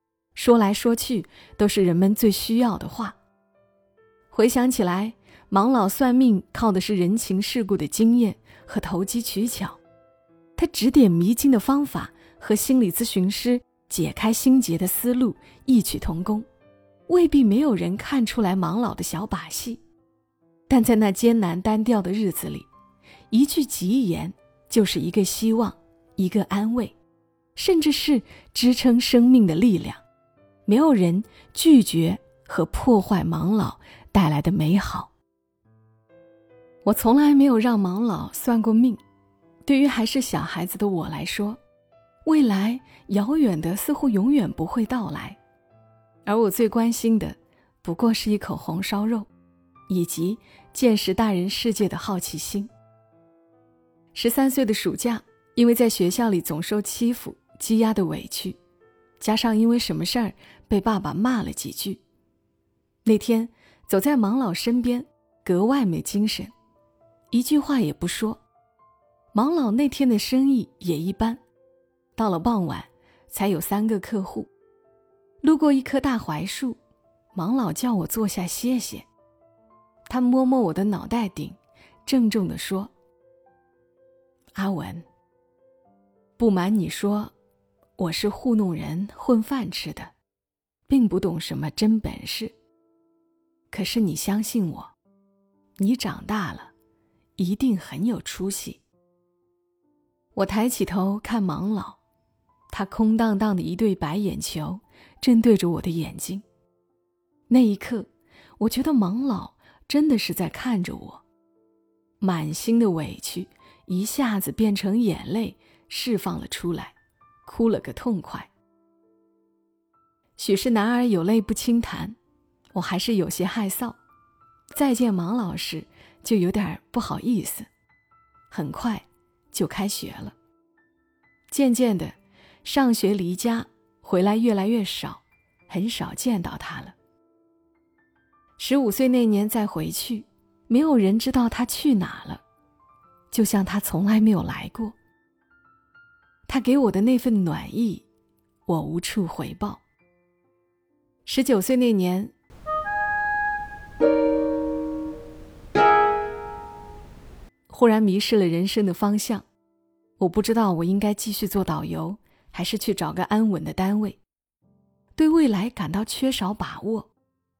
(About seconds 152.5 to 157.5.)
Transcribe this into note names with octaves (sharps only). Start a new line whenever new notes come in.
D#5
G#5
D#4 A#4 C#5 D5
G#4 A#4 E5 F#5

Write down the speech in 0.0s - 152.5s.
说来说去都是人们最需要的话。回想起来，盲老算命靠的是人情世故的经验和投机取巧，他指点迷津的方法和心理咨询师解开心结的思路异曲同工，未必没有人看出来盲老的小把戏。但在那艰难单调的日子里，一句吉言就是一个希望。一个安慰，甚至是支撑生命的力量。没有人拒绝和破坏盲老带来的美好。我从来没有让盲老算过命。对于还是小孩子的我来说，未来遥远的似乎永远不会到来，而我最关心的，不过是一口红烧肉，以及见识大人世界的好奇心。十三岁的暑假。因为在学校里总受欺负、积压的委屈，加上因为什么事儿被爸爸骂了几句，那天走在芒老身边，格外没精神，一句话也不说。芒老那天的生意也一般，到了傍晚才有三个客户。路过一棵大槐树，芒老叫我坐下歇歇，他摸摸我的脑袋顶，郑重地说：“阿文。”不瞒你说，我是糊弄人、混饭吃的，并不懂什么真本事。可是你相信我，你长大了，一定很有出息。我抬起头看芒老，他空荡荡的一对白眼球正对着我的眼睛。那一刻，我觉得盲老真的是在看着我，满心的委屈一下子变成眼泪释放了出来。哭了个痛快。许是男儿有泪不轻弹，我还是有些害臊。再见盲老师，就有点不好意思。很快就开学了，渐渐的，上学离家回来越来越少，很少见到他了。十五岁那年再回去，没有人知道他去哪了，就像他从来没有来过。他给我的那份暖意，我无处回报。十九岁那年，